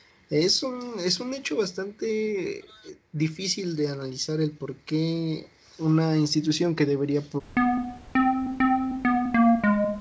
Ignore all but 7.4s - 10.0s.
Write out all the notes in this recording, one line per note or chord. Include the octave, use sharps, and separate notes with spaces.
B3
C4
C4
B3
A#3
G#3